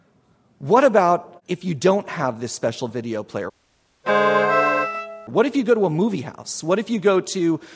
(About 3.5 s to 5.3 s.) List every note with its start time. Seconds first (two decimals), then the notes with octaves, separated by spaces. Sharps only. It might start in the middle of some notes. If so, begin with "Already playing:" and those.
4.06 D3 G#3 C5
4.50 E5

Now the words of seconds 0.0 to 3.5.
What about if you don't have this special video player?